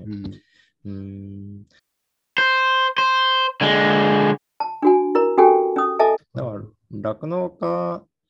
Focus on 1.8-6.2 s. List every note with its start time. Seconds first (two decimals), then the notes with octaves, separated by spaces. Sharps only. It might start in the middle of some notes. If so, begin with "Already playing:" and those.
2.38 C5
2.98 C5
3.61 D3 G#3
4.60 A5
4.82 D4 F#4 G#5
5.15 E4 A#4 A#5
5.38 C#4 F#4 G4 A4 G5 G#5
5.76 C#4 D#6
5.99 A4 D#5 E5 G#5 A5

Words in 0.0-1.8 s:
うんうーん。